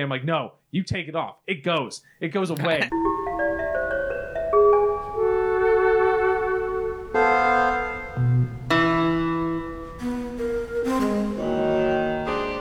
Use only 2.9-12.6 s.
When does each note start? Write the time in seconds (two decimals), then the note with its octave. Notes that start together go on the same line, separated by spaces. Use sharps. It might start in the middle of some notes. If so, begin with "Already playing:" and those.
2.92 E4
3.05 G4
3.27 F5
3.39 D5
3.59 E5
3.75 C5
3.91 C#5
4.10 B4
4.35 E5
4.53 G#4
4.73 G#5
5.14 F#4 A4
7.15 B3 A4 C5 F5
8.17 B2
8.70 E3
10.00 B3
10.38 A#4
10.84 C4
11.01 G#3
11.38 A#2 D#3 E3 F#3
12.26 G#3 D4 G4 C5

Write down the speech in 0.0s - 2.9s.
I'm like, no, you take it off. It goes. It goes away.